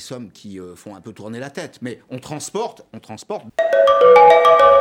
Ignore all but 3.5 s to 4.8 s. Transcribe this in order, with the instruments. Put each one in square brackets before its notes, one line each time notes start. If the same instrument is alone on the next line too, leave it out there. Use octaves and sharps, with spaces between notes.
[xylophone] E5
C#5
D6
B4
G#5
E5
D6
C#5